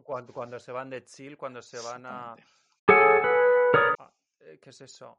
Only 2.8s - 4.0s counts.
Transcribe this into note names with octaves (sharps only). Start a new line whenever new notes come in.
G#4 A4 C#5 F#5 G#5
B4
A#4 C#5 D5 D#6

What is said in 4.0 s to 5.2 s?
¿Qué es eso?